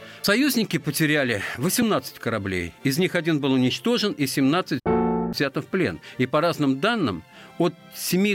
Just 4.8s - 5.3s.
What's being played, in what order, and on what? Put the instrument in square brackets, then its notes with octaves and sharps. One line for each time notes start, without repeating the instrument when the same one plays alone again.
[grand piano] A#1 A#2 F#4 A4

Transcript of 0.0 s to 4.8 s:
Союзники потеряли 18 кораблей, из них один был уничтожен и 17